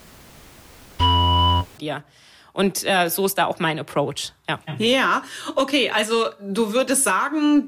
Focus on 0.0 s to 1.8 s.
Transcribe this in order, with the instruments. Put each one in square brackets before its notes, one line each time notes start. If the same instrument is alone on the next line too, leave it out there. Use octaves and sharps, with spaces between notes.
[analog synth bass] F2 [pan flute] B5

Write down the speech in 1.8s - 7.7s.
dir. Und äh, so ist da auch mein Approach. Ja. ja, okay, also du würdest sagen,